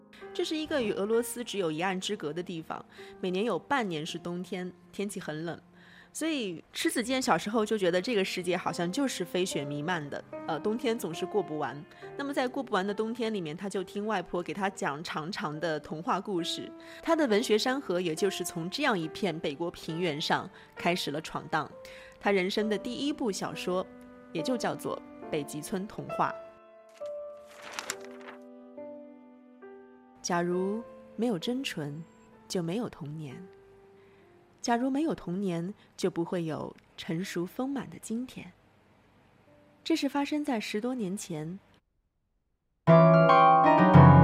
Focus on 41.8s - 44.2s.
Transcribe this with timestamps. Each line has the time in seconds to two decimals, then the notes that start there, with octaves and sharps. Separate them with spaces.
42.87 E3 C#4 F4 E5 D6
43.13 F6
43.29 G5 C6 C#6 D#6
43.64 D4 E4 D#5 A#5
43.78 F#3 D#4 G4
43.93 F#2 C#3 E3 F3 B3 C#4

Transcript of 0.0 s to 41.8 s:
这是一个与俄罗斯只有一岸之隔的地方，每年有半年是冬天，天气很冷。所以迟子建小时候就觉得这个世界好像就是飞雪弥漫的，呃，冬天总是过不完。那么在过不完的冬天里面，他就听外婆给他讲长长的童话故事。他的文学山河也就是从这样一片北国平原上开始了闯荡。他人生的第一部小说，也就叫做《北极村童话》。假如没有真纯，就没有童年。假如没有童年，就不会有成熟丰满的今天。这是发生在十多年前，